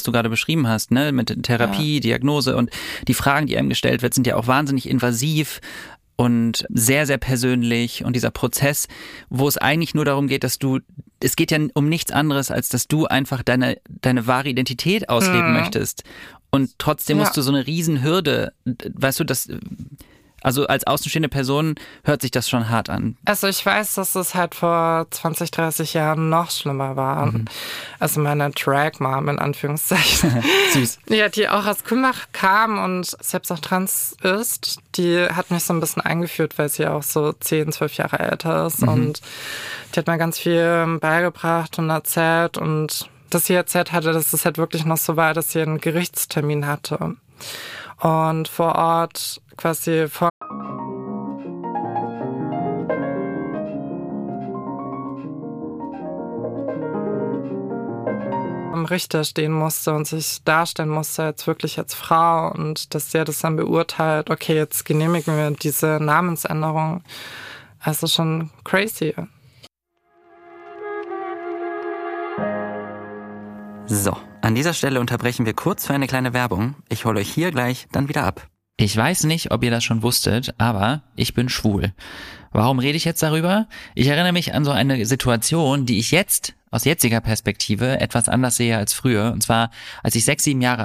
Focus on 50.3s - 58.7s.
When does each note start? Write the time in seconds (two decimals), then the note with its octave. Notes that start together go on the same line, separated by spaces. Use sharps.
50.41 D#6
50.50 C#2 C#6
50.60 D#6
50.65 C#6
50.69 C3 C6
50.79 A#5
50.88 G3
51.07 C#2
51.25 C#4
51.45 F3
51.64 A#3 A#5
51.75 G#5
51.83 A#2 G5
51.96 G#5
52.02 A#3
52.21 C3
52.40 D#3
52.52 F5
52.58 F2
52.65 G#4
52.78 A#3
52.89 C5
52.97 C#3
53.02 C#5
53.15 G3
53.35 D#2
53.53 C#2 D#5
53.72 C#3
53.90 F3
54.09 C#2
54.28 C3 F5
54.48 G3
54.54 C6
54.67 C#4 A#5
54.79 C#6
54.85 C3
54.92 C#6
55.04 C#4 C6
55.24 D#3
55.42 A#3
55.62 D#2
55.80 C#4 A#5
55.93 G5
56.00 F3 D#5
56.05 C#5
56.18 A#3
56.31 A#4
56.37 A#2
56.44 C5
56.55 C#4 C#5
56.68 C5
56.75 D#3
56.81 A#4
56.93 G#3 G#4
57.06 G#4
57.13 C3
57.20 A#4
57.31 C#4
57.50 G3
57.70 A#3
57.88 A#2
58.07 C#2 C5
58.20 C#5
58.26 C3
58.32 A#5
58.45 F3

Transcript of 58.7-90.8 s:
dem Richter stehen musste und sich darstellen musste als wirklich als Frau und dass der das dann beurteilt, okay, jetzt genehmigen wir diese Namensänderung. Also schon crazy. So, an dieser Stelle unterbrechen wir kurz für eine kleine Werbung. Ich hole euch hier gleich dann wieder ab. Ich weiß nicht, ob ihr das schon wusstet, aber ich bin schwul. Warum rede ich jetzt darüber? Ich erinnere mich an so eine Situation, die ich jetzt aus jetziger Perspektive etwas anders sehe als früher. Und zwar, als ich sechs, sieben Jahre